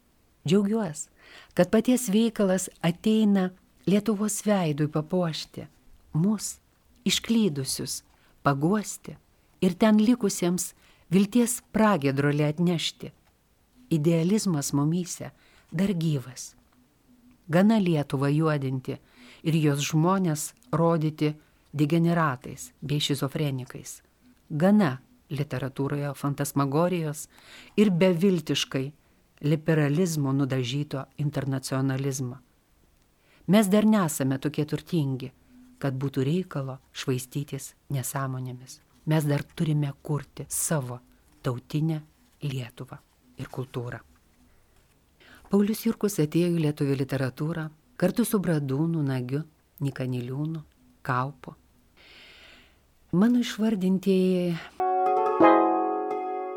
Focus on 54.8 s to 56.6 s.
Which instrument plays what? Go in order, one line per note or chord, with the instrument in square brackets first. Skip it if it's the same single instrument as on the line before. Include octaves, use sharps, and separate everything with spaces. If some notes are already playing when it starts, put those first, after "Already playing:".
Already playing: [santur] C#4 F#4
G#4
A4
G#4
[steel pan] E4 C5 D#5 G#5 C6
[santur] G#4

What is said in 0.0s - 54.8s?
Džiaugiuosi, kad paties veikalas ateina Lietuvos veidui papuošti, mus išklydusius, paguosti ir ten likusiems vilties pragėdrolį atnešti. Idealizmas mumyse dar gyvas gana Lietuvą juodinti ir jos žmonės rodyti degeneratais bei šizofrenikais. Gana literatūroje fantasmagorijos ir beviltiškai liberalizmo nudažyto internacionalizmo. Mes dar nesame tokie turtingi, kad būtų reikalo švaistytis nesąmonėmis. Mes dar turime kurti savo tautinę Lietuvą ir kultūrą. Paulius Jurkus atėjo į lietuvių literatūrą kartu su Bradūnu, Nagiu, Nikaniliūnu, Kaupu. Mano išvardintieji